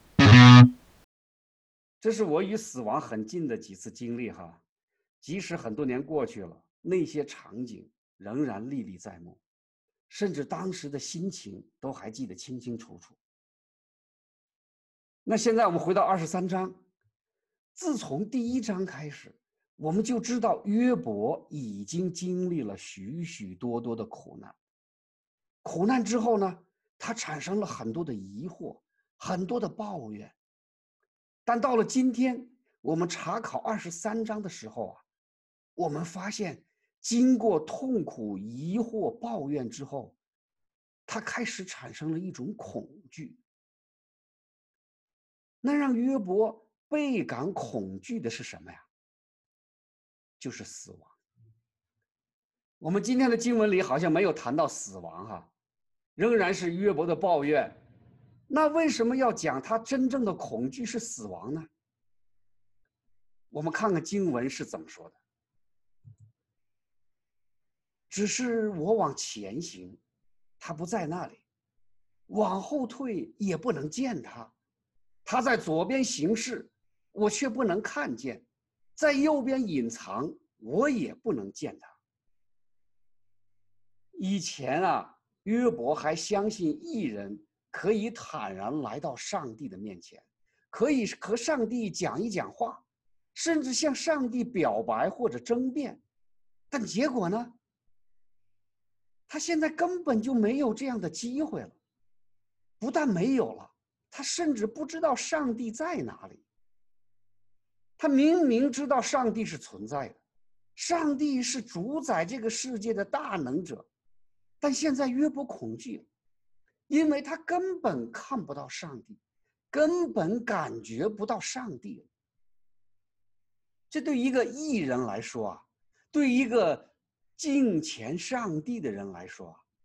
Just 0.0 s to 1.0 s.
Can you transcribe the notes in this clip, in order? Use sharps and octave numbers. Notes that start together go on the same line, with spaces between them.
C#3
G#2
B2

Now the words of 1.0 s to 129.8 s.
这是我与死亡很近的几次经历哈，即使很多年过去了，那些场景仍然历历在目，甚至当时的心情都还记得清清楚楚。那现在我们回到二十三章，自从第一章开始。我们就知道约伯已经经历了许许多多的苦难。苦难之后呢，他产生了很多的疑惑，很多的抱怨。但到了今天，我们查考二十三章的时候啊，我们发现，经过痛苦、疑惑、抱怨之后，他开始产生了一种恐惧。那让约伯倍感恐惧的是什么呀？就是死亡。我们今天的经文里好像没有谈到死亡，哈，仍然是约伯的抱怨。那为什么要讲他真正的恐惧是死亡呢？我们看看经文是怎么说的。只是我往前行，他不在那里；往后退也不能见他。他在左边行事，我却不能看见。在右边隐藏，我也不能见他。以前啊，约伯还相信艺人可以坦然来到上帝的面前，可以和上帝讲一讲话，甚至向上帝表白或者争辩。但结果呢？他现在根本就没有这样的机会了。不但没有了，他甚至不知道上帝在哪里。他明明知道上帝是存在的，上帝是主宰这个世界的大能者，但现在约伯恐惧了，因为他根本看不到上帝，根本感觉不到上帝。这对一个艺人来说啊，对一个敬虔上帝的人来说啊，